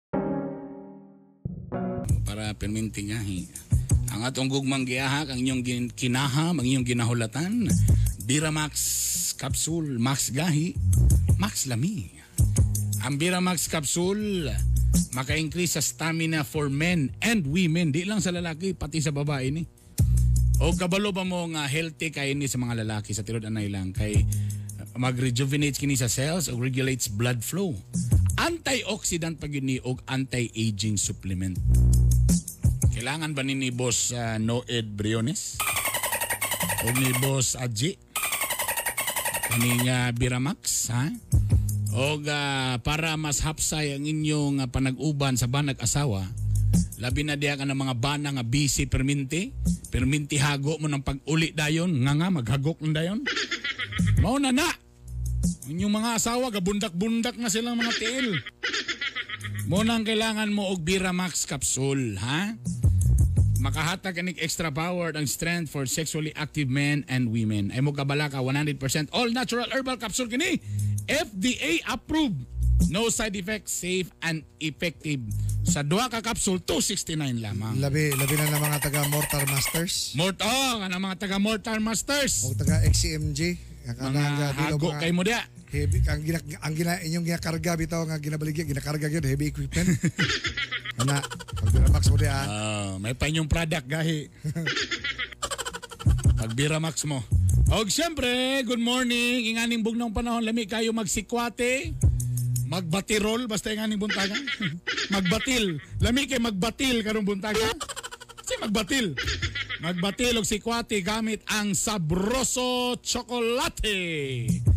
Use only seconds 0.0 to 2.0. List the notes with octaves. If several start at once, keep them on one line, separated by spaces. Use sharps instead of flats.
D#3 G3 C4 C#4 D#4
B2 F#3 F5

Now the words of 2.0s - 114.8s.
para perminti ngahi. Ang atong gugmang giahak, ang inyong kinaham, ang inyong ginahulatan, Biramax Capsule Max Gahi, Max Lami. Ang Biramax Capsule maka-increase sa stamina for men and women, di lang sa lalaki, pati sa babae ni. O kabalo ba mo nga healthy kay ni sa mga lalaki sa tilod anay lang kay uh, mag-rejuvenate kini sa cells o regulates blood flow. Antioxidant pag yun ni og anti-aging supplement. Kailangan ba ni ni Boss uh, Noed Briones? O ni Boss Adji? Kaning uh, Biramax, ha? O para mas hapsay ang inyong uh, panag-uban sa banag asawa, labi na diya ka ng mga bana nga busy perminti, perminti hago mo ng pag-uli dayon, nga nga maghagok ng dayon. Mao na na! Ang inyong mga asawa, gabundak-bundak na silang mga tiil. Mo nang kailangan mo og Biramax capsule, ha? Makahatag ka ng extra power ang strength for sexually active men and women. Ay mo kabala ka 100% all natural herbal capsule kini. FDA approved. No side effects, safe and effective. Sa duha ka capsule 269 lamang. Labi, labi na ng mga taga Mortar Masters. Mort oh, nga mga taga Mortar Masters. O taga XCMG. Mga hago kay mo dia. Heavy, ang, gina, ang gina, inyong ginakarga bitaw nga ginabaligya, ginakarga yun, heavy equipment. Ana, pag Biramax mo di ah. Ah, may pa inyong product gahi. Pag Biramax mo. Og siyempre, good morning. Inganing bugnong panahon, lami kayo magsikwate. Magbatirol, basta inganing buntagan. magbatil. Lami kay magbatil karong buntagan. Si magbatil. Magbatil og sikwate gamit ang Sabroso Chocolate.